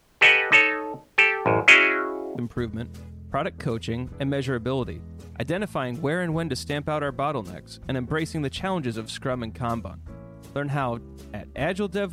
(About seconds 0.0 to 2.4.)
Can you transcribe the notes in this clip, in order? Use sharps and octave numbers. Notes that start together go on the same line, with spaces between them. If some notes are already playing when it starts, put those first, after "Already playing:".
G4 A4 B4 D#5 F#5 G#5
D#4 A4 C#5
G4 A4
A1 F#2
C#4 E4 F#4 G#4 D#5 F5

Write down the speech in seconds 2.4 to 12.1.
improvement, product coaching, and measurability, identifying where and when to stamp out our bottlenecks, and embracing the challenges of Scrum and Kanban. Learn how at Agile Dev